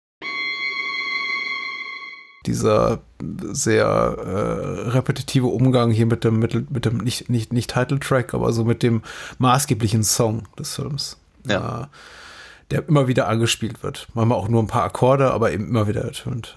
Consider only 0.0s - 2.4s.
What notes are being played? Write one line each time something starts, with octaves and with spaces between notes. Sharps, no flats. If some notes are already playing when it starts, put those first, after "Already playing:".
C#6 C7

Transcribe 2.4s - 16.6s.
Dieser sehr äh, repetitive Umgang hier mit dem, mit, mit dem, nicht, nicht, nicht Title-Track, aber so mit dem maßgeblichen Song des Films ja. Äh, der immer wieder angespielt wird. Manchmal auch nur ein paar Akkorde, aber eben immer wieder ertönt.